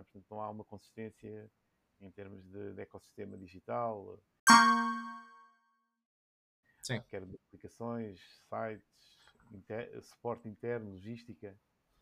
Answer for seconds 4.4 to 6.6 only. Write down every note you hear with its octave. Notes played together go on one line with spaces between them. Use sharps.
A#3 C#6 G6